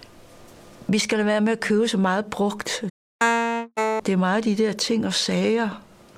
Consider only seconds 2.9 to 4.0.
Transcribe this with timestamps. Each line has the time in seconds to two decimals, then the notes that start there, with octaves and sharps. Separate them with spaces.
3.21 A#3
3.77 A3